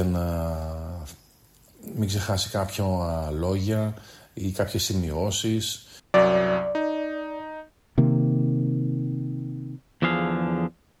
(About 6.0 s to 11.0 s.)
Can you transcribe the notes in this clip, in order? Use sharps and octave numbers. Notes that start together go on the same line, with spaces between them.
C2 F#2 F#3 D5
D#4
C3 D#3 A#3
E2 D3 F3 G#4 F5